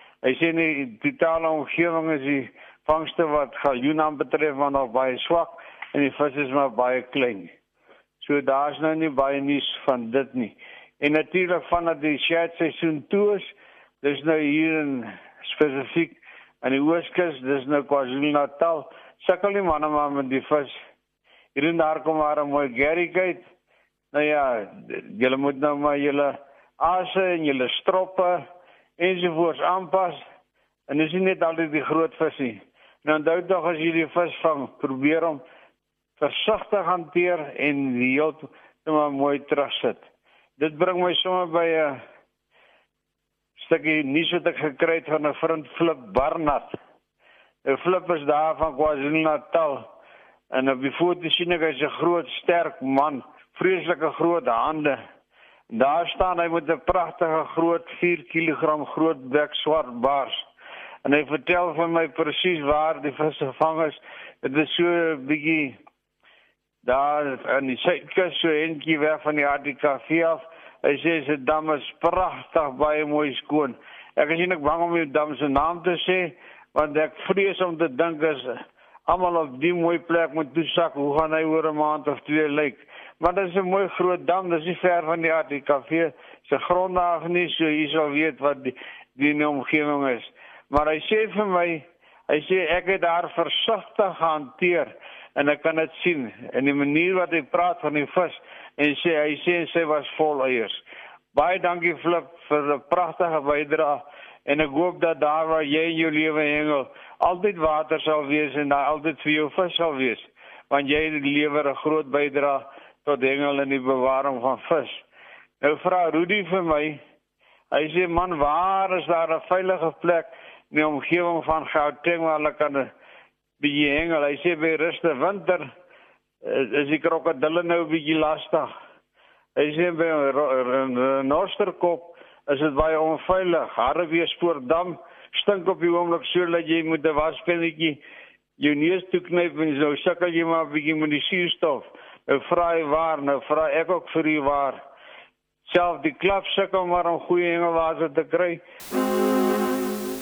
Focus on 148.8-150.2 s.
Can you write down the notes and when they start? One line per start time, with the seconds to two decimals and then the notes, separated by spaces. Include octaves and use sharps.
148.91 G#3 C4 F#4